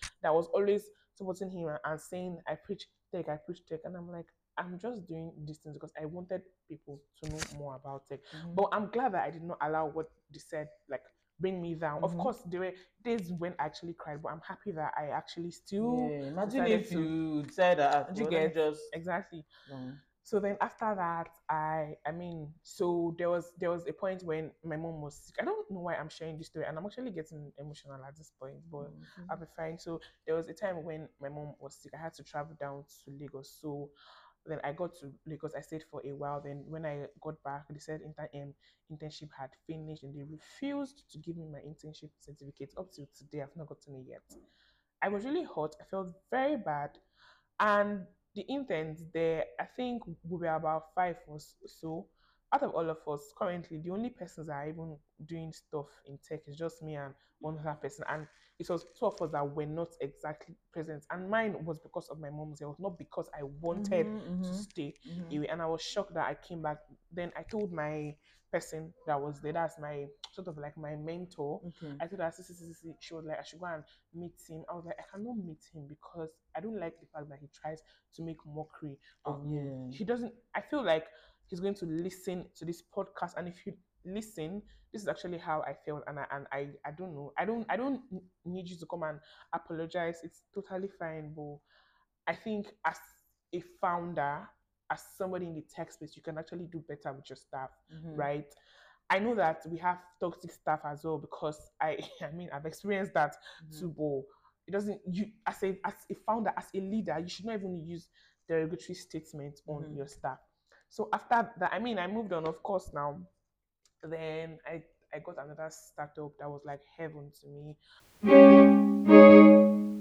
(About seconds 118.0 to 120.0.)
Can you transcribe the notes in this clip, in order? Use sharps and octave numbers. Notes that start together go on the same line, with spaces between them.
G#3 C#4 G4 C#5
G#3 D#4 G#4 C#5